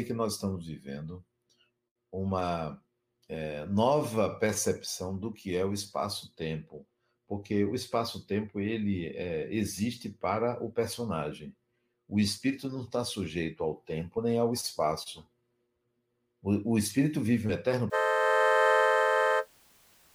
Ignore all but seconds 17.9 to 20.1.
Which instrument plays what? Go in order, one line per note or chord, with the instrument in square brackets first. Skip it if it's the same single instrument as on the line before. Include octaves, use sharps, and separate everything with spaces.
[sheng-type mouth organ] A4 C5 D#5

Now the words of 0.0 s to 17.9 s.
que nós estamos vivendo uma é, nova percepção do que é o espaço-tempo, porque o espaço-tempo ele é, existe para o personagem. O espírito não está sujeito ao tempo nem ao espaço. O, o espírito vive um eterno